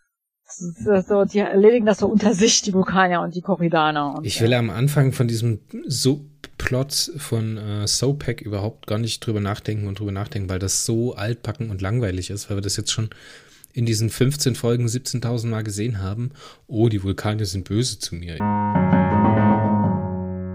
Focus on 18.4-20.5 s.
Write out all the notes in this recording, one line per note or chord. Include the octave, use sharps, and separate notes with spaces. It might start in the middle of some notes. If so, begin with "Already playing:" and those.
Already playing: G#2
F#2
F#2
G#2
A2
G#2
A2
G#2
F#2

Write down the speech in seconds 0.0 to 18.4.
so, die erledigen das so unter sich, die Vulkanier und die Korridaner. Und, ich will ja. am Anfang von diesem Subplot von äh, Sopek überhaupt gar nicht drüber nachdenken und drüber nachdenken, weil das so altbacken und langweilig ist, weil wir das jetzt schon in diesen 15 Folgen 17.000 Mal gesehen haben, oh, die Vulkane sind böse zu mir.